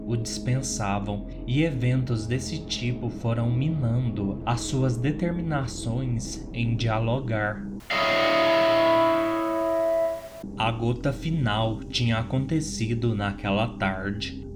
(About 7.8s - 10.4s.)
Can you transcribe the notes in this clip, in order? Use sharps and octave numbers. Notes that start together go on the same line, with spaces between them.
E4 C#5 D#5 F5